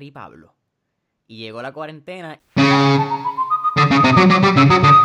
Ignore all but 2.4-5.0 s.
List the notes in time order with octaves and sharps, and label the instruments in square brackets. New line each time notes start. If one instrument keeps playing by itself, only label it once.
[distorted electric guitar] C#3
[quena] G5
G#5
A5
A#5
B5
C6
D#6
D#6
[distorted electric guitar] D3 [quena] D#6
[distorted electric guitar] C#3
[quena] D#6
[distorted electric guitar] C3
[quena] D#6
[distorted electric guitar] F#3 [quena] D6
[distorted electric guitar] F#3 [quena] D6
[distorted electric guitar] G3 [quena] D6
[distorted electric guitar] C#3 [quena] E6
[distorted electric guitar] F#3 [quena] D#6
[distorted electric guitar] D3 [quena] D#6